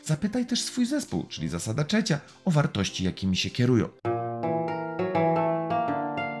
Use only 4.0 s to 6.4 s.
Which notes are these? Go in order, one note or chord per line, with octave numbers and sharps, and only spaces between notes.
A#2
E3
A#4
F#3
E3
A3
A#3
D3
F5